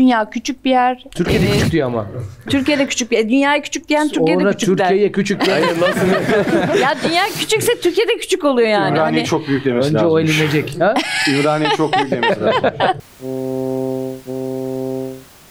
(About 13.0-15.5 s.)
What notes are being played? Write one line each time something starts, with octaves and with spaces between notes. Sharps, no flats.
C3
C3